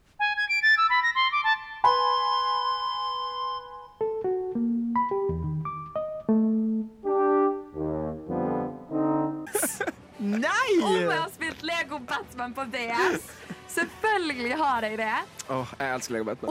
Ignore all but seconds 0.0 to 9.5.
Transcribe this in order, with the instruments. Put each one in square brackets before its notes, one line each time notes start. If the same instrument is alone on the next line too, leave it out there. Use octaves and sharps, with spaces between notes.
[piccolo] G#5
G#6
D7
A6
E6
B5
A#6
C6
D6
A5
[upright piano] B4 G#5 B5 [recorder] C6
[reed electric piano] A4
F#4
A#3
B5
G4
E2
D#3
D6
D#5
A3
[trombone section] D4 G4
D#2
F2 D3 F3 G3 B3
D3 C4 D#4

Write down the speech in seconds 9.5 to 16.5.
Nei! Om jeg har spilt Lego Batman på DS! Selvfølgelig har jeg det. Oh, jeg elsker Lego Batman.